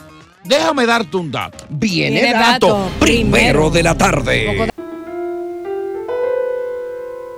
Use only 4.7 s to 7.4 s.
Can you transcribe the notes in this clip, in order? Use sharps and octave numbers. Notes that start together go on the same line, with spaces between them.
E4
E4
F4
G4
A4
B4
C5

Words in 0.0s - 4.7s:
déjame darte un dato. Viene Viene dato dato primero de la tarde.